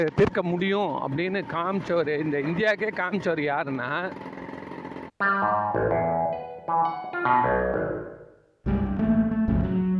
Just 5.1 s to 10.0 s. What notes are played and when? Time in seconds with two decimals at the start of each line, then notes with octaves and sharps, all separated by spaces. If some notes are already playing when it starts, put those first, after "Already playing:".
5.20 G3
5.42 G#2
5.75 A1
5.91 E2
6.33 B4
6.68 E3
6.85 F#5
7.13 F4
7.25 B2
7.44 B1
7.74 G#1
8.66 C2 G2 G3 G#3
8.86 G2
8.98 A1 A3 A#3
9.31 A3
9.48 B1 F2 A2 C#3
9.64 F#3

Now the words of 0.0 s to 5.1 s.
தீர்க்க முடியும் அப்படின்னு காமிச்சவர் இந்த இந்தியாவுக்கே காமிச்சவர் யாருன்னா